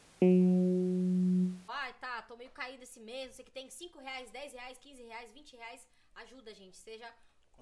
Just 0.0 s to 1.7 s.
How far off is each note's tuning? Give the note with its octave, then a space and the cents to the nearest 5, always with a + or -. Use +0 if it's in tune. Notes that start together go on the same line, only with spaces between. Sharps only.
F#3 -25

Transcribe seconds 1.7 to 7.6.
ah, tá, tô meio caído esse mês, você que tem 5 reais, 10 reais, 15 reais, 20 reais, ajuda, gente. Seja Com